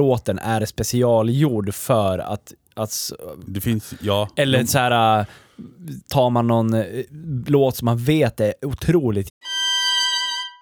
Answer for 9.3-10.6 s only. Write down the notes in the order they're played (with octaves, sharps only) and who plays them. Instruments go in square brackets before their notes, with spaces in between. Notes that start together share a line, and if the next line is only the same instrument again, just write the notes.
[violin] B5 G6